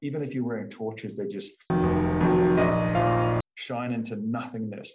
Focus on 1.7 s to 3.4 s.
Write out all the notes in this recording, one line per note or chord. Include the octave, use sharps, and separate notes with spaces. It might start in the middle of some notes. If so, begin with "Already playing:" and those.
Already playing: F1 F2 D#3 F#3
F1
F2 D#3 F#3
A#1 D#5
A#2 F3 F5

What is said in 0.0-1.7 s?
Even if you're wearing torches, they just